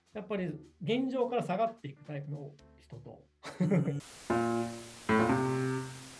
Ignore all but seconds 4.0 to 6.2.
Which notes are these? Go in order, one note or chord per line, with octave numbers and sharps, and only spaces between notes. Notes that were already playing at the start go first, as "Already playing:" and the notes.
A#2
A2
A#2
C3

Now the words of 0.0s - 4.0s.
やっぱり現状から下がっていくタイプの人と、